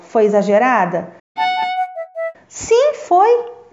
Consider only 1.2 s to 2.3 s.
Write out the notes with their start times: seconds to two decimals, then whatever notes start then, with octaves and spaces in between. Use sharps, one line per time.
1.37 F#5 A5
1.57 A5
1.77 F#5
1.96 E5
2.16 E5